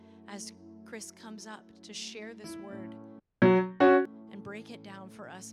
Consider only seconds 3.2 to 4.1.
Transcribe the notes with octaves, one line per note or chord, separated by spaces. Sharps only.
F#3
C#4 F#4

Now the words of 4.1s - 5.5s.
and break it down for us.